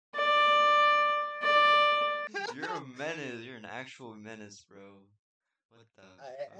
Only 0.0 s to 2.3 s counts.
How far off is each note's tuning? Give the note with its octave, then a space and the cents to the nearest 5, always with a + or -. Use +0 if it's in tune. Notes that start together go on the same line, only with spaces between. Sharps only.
D5 +10
D5 +10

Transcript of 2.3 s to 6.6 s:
You're a menace. You're an actual menace, bro. What the? I fuck?